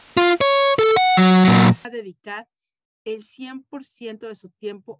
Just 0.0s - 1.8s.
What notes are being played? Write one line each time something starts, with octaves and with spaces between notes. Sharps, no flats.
F4
C#5
A4
F#5
F#3
A#2 F#3